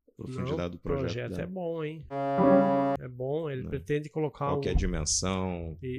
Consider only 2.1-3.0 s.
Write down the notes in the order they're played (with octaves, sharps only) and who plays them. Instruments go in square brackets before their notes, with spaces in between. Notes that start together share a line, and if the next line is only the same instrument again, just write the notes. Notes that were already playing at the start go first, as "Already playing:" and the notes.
Already playing: [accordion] C#3
[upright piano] G3
C#4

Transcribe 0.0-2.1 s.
profundidade Não, do o projeto. projeto dela. é bom, hein?